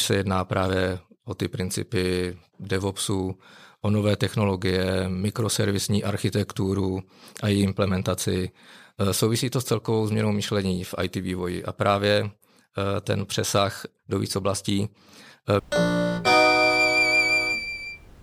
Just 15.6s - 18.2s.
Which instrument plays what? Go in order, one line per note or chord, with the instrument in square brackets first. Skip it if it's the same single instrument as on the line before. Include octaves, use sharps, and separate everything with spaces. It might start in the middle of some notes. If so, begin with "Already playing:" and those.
[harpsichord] A#1 D4
[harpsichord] B2 B3 D#4 [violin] D7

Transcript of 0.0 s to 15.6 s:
se jedná právě o ty principy DevOpsu, o nové technologie, mikroservisní architekturu a její implementaci. E, souvisí to s celkovou změnou myšlení v IT vývoji a právě e, ten přesah do víc oblastí e,